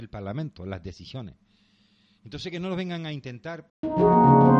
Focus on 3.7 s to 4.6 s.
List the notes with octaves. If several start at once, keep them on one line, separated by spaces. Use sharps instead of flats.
D#4
F3 D#4 F#4 G#4
A#3
C#3 D4
B3 C5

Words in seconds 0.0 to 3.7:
el Parlamento, en las decisiones. Entonces que no lo vengan a intentar,